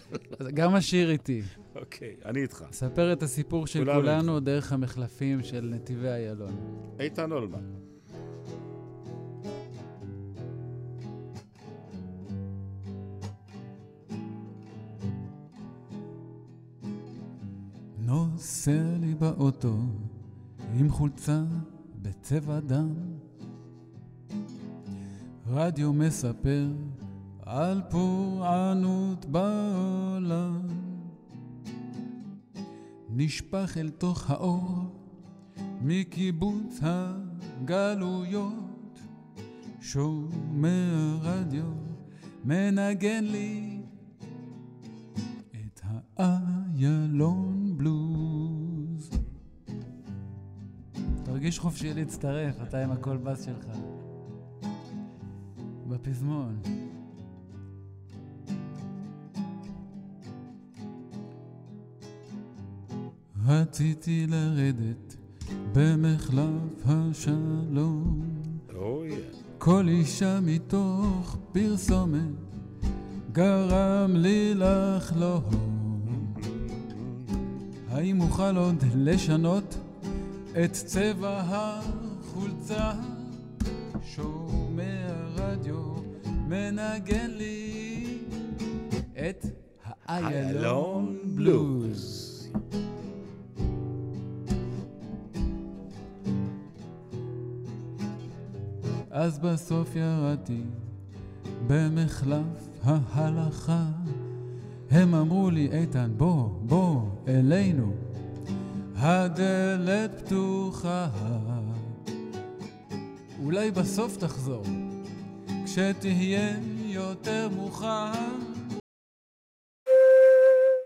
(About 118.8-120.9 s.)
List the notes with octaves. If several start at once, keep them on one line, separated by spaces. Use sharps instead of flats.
C5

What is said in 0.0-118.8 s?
גם השיר איתי. אוקיי, אני איתך. מספר את הסיפור של כולנו כולנו דרך המחלפים של נתיבי איילון. איתן אולמן. נוסע לי באוטו עם חולצה בצבע דם. רדיו מספר על פורענות בעולם. נשפך אל תוך האור מקיבוץ הגלויות. שומע רדיו מנגן לי את האיילון בלוז. תרגיש חופשי להצטרף, אתה עם הקול בס שלך. בפזמון. רציתי לרדת במחלף השלום. אוי. כל אישה מתוך פרסומת גרם לי לחלום. האם אוכל עוד לשנות את צבע החולצה? שומע רדיו מנגן לי את האיילון בלוז. אז בסוף ירדתי במחלף ההלכה. הם אמרו לי, איתן, בוא, בוא, אלינו. הדלת פתוחה. אולי בסוף תחזור, כשתהיה יותר מאוחר.